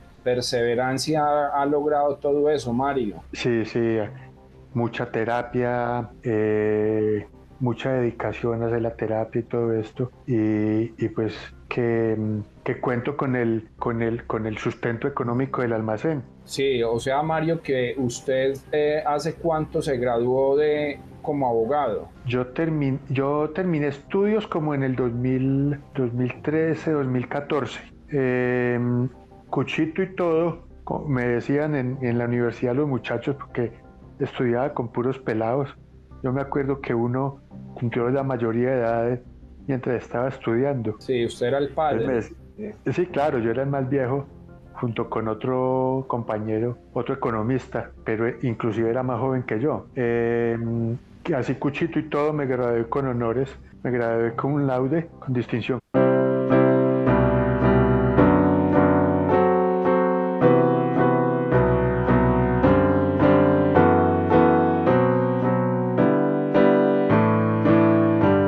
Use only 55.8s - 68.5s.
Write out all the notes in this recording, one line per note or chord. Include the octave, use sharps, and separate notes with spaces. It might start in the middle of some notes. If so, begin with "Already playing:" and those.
C3 G3 C4 E4
C3 G3 C4 E4
C2 B2 G3
C2 B2 G3
F#2 D3 F#3 B3 D4
F#2 D3 F#3 B3 D4
F#3 C4 F#4 A4
F#3 C4 F#4 A4
C3 E3 B3 F#4 B4
C3 E3 B3 F#4 B4
C2 B2 F#3 B3
C2 B2 F#3 B3
F#2 D3 G3 C4
F#2 D3 G3 C4
F#2 E3 B3 F#4 A4
F#2 E3 B3 F#4 A4
B2 F#3 C4
B2 F#3 C4
D3 G3 B3 E4
D3 G3 B3 E4
A2 E3 A3 D4
A2 E3 A3 D4
G2 D3 G3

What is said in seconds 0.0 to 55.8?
perseverancia ha, logrado todo eso, Mario. Sí, sí, mucha terapia, eh, mucha dedicación hacia la terapia y todo esto, y, pues que, cuento con el, con, el, con el sustento económico del almacén. Sí, o sea, Mario, que usted eh, hace cuánto se graduó de como abogado. Yo, termin, yo terminé estudios como en el 2000, 2013, 2014. Eh, cuchito y todo, me decían en, la universidad los muchachos, porque estudiaba con puros pelados. Yo me acuerdo que uno cumplió la mayoría de edad mientras estaba estudiando. Sí, usted era el padre. sí, claro, yo era el más viejo junto con otro compañero, otro economista, pero inclusive era más joven que yo. Em, así cuchito y todo me gradué con honores, me gradué con un laude, con distinción